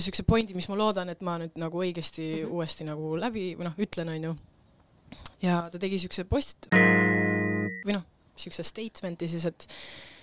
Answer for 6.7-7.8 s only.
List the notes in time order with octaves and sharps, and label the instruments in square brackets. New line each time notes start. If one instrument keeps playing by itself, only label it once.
[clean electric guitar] G#2 G#3 F4 [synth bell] F#3 A#4 [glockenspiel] A#6 B6